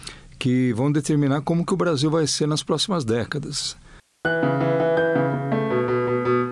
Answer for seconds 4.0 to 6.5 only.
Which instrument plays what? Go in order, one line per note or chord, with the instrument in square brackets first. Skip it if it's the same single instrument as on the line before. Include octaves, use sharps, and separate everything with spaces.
[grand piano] E3 F#6
C#3
E3
E3
E3 G6
C#3
C#3
A3
B2
B2
B2
B2